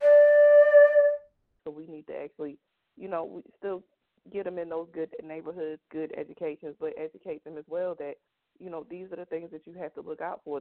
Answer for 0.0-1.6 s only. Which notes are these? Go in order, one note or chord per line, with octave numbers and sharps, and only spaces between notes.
D5